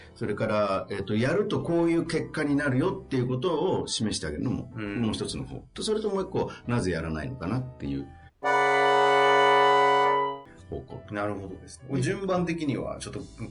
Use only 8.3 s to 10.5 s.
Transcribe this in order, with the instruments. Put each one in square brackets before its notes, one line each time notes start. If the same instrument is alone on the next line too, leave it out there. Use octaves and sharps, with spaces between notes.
[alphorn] C#3 [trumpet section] A#4 B5 [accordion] D5 F#5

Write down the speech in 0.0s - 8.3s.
それから、えっ、と、やるとこういう結果になるよっていうことを示してあげるのも、うんもう一つの方。と、それともう一個、なぜやらないのかなっていう